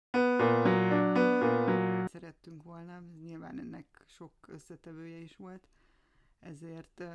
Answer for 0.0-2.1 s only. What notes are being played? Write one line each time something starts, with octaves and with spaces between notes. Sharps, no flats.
B3
A#2
F#3
D4
B3
A#2
F#3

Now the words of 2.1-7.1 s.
szerettünk volna. Nyilván ennek sok összetevője is volt, ezért,